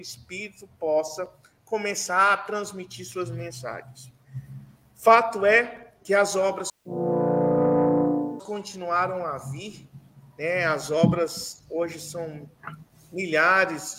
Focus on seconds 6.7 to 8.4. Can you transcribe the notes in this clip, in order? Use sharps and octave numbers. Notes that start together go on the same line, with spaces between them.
A#2 D3 F3 B3 D4 F4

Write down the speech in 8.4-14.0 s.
continuaram a vir, né? As obras hoje são milhares